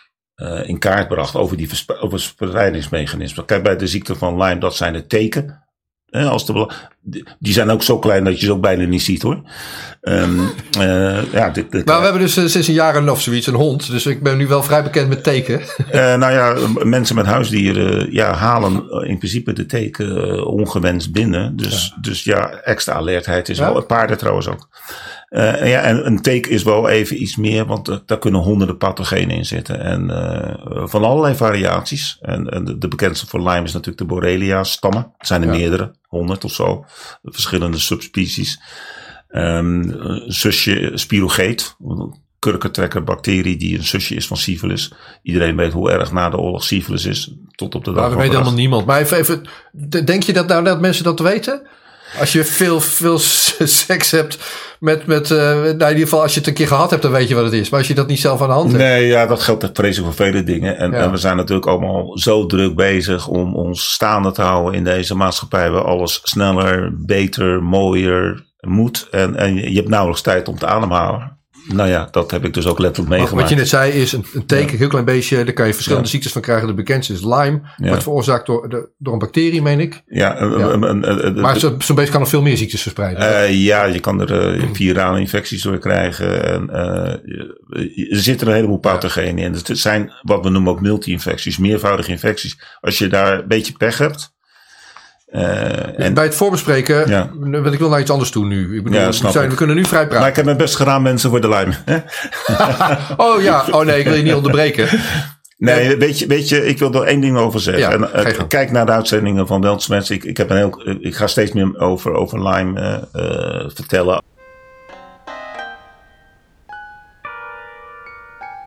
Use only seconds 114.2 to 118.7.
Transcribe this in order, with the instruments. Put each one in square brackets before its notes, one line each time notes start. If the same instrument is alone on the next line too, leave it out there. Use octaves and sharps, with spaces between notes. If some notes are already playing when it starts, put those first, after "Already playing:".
[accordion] C5
[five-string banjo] F#3 C4
[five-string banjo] C4 D4 F#5 [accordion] D#5 E5 G#5
[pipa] A#3 G5
[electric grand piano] G#5 F#6
[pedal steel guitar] A#4 B4 D5
[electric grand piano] C#7
G5 G#5 C#7